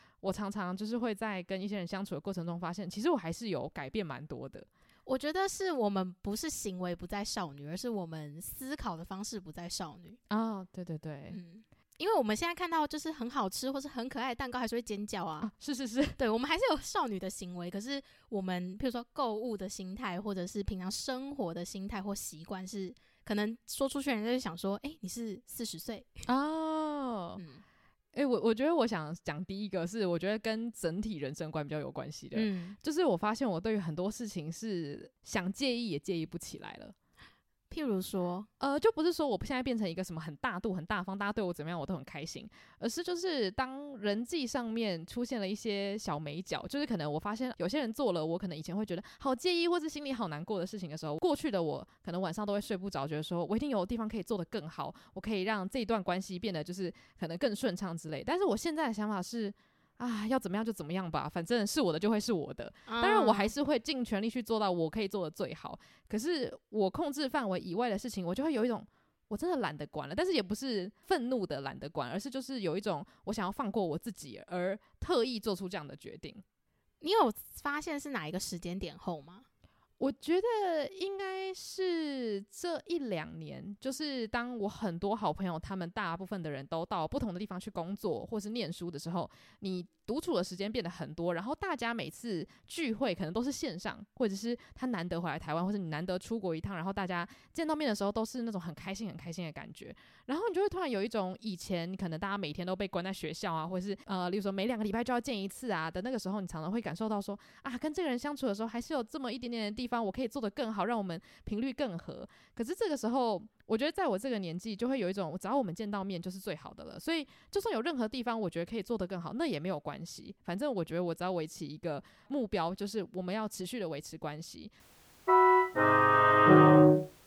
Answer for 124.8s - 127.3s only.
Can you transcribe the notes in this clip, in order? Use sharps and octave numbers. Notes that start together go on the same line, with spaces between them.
F#4 E5 B5
G#2 C3 D#4
D#3 F#3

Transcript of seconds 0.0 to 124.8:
我常常就是会在跟一些人相处的过程中发现，其实我还是有改变蛮多的。我觉得是我们不是行为不再少女，而是我们思考的方式不再少女。哦，对对对，嗯。因为我们现在看到就是很好吃或是很可爱的蛋糕，还是会尖叫啊！啊是是是，对，我们还是有少女的行为。可是我们譬如说购物的心态，或者是平常生活的心态或习惯，是可能说出去人家就想说：“哎、欸，你是四十岁哦。”嗯，哎、欸，我我觉得我想讲第一个是，我觉得跟整体人生观比较有关系的，嗯，就是我发现我对于很多事情是想介意也介意不起来了。譬如说，呃，就不是说我现在变成一个什么很大度、很大方，大家对我怎么样我都很开心，而是就是当人际上面出现了一些小美角，就是可能我发现有些人做了我可能以前会觉得好介意或是心里好难过的事情的时候，过去的我可能晚上都会睡不着，觉得说我一定有地方可以做得更好，我可以让这一段关系变得就是可能更顺畅之类。但是我现在的想法是。啊，要怎么样就怎么样吧，反正是我的就会是我的。当然，我还是会尽全力去做到我可以做的最好。可是我控制范围以外的事情，我就会有一种我真的懒得管了。但是也不是愤怒的懒得管，而是就是有一种我想要放过我自己而特意做出这样的决定。你有发现是哪一个时间点后吗？我觉得应该是这一两年，就是当我很多好朋友，他们大部分的人都到不同的地方去工作或是念书的时候，你独处的时间变得很多，然后大家每次聚会可能都是线上，或者是他难得回来台湾，或者你难得出国一趟，然后大家见到面的时候都是那种很开心、很开心的感觉，然后你就会突然有一种以前可能大家每天都被关在学校啊，或者是呃，例如说每两个礼拜就要见一次啊的那个时候，你常常会感受到说啊，跟这个人相处的时候还是有这么一点点的地方我可以做得更好，让我们频率更合。可是这个时候。我觉得在我这个年纪，就会有一种，只要我们见到面就是最好的了。所以，就算有任何地方我觉得可以做得更好，那也没有关系。反正我觉得我只要维持一个目标，就是我们要持续的维持关系。